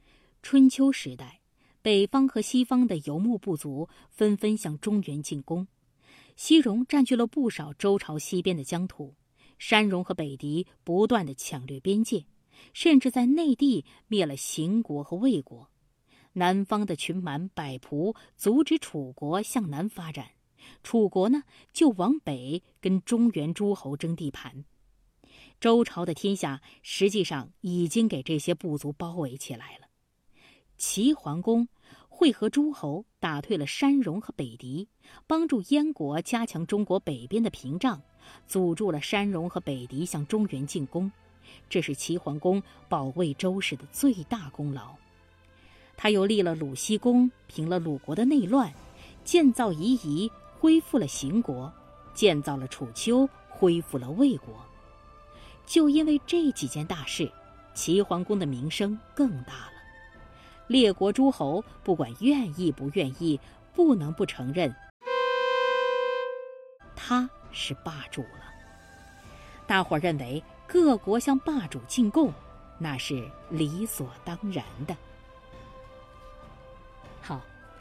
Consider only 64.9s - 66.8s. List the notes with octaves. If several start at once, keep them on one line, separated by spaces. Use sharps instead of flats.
B4 C5